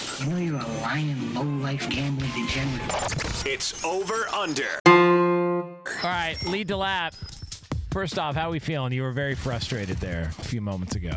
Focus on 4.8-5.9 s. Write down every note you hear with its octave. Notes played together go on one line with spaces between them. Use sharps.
F3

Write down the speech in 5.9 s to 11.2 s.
all right, lead to lap. First off, how are we feeling? You were very frustrated there a few moments ago.